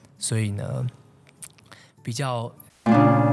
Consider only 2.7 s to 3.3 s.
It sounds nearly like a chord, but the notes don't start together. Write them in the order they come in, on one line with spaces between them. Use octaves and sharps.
A#2 A#3 D4 C#3